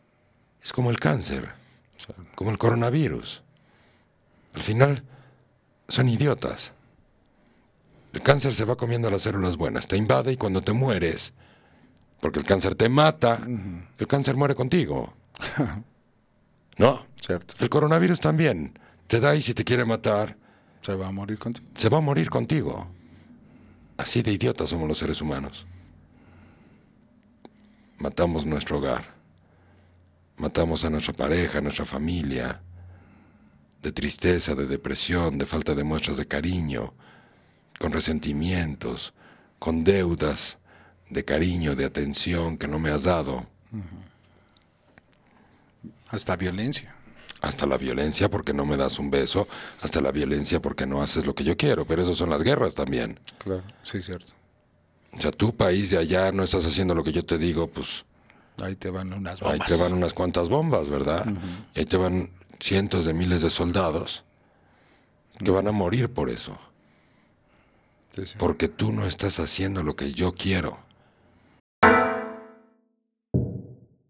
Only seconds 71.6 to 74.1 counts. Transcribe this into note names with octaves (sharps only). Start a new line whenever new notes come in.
A3 B3 C4 E4 A#4